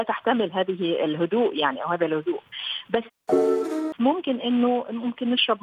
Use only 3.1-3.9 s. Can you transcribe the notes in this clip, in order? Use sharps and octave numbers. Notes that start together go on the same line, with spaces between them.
C#4 F#4 A4 A#4 D#5 F#5
E4
D#4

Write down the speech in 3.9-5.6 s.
ممكن إنه ممكن نشرب